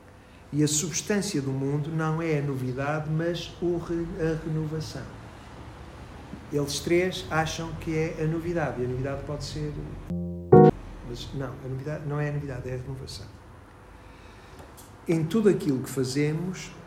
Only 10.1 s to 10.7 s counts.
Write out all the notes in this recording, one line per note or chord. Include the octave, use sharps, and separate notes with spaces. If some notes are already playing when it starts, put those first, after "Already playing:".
Already playing: F2
D#3 G#3 B3 F#4 A#4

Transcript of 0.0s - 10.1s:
E a substância do mundo não é a novidade, mas a renovação. Eles três acham que é a novidade, e a novidade pode ser.